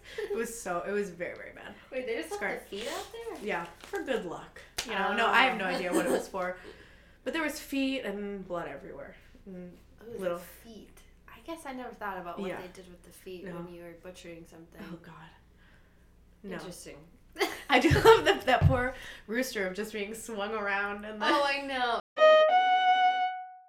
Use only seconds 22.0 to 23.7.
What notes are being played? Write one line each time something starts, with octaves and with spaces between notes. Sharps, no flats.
D#5
F#5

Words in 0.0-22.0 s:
it was so. It was very very bad. Wait, they just left Skirt. the feet out there? Yeah, for good luck. You know, no, I have no Oh. idea what it was for, but there was feet and blood everywhere. Mm, Ooh, Little- feet. I guess I never thought about what Yeah. they did with the feet No. when you were butchering something. Oh God. No. Interesting. I do love that that poor rooster of just being swung around and the, oh, I know.